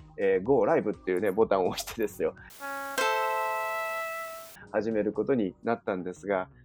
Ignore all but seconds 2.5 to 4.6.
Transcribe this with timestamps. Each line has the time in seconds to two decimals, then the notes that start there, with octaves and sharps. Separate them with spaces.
2.61 C#4
2.98 A4 C5 E5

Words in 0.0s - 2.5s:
えー、Go ライブっていうね、ボタンを押してですよ、